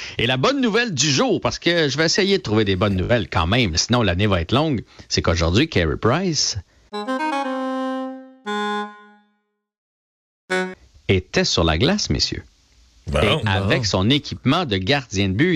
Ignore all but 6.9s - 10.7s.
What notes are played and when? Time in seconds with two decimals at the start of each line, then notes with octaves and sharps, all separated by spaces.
6.93 G#3
7.07 C4
7.19 D#4
7.32 C#4
7.44 C4
8.46 G#3
10.50 F#3